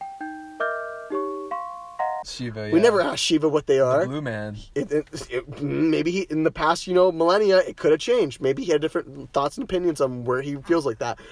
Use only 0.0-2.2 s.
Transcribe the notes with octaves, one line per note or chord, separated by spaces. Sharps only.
G5
D#4 G5 G6
A#4 D#5 E5 D6 F6 G6
D#4 G4 C#5 C#6
F5 C6 C#6
D#5 F5 F#5 A#5 C6 A#6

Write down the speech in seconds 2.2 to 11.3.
Shiva, We never asked Shiva what they are. Blue man. It, it, it- mm, maybe he in the past, you know, millennia, it could have changed. Maybe he had different thoughts and opinions on where he feels like that.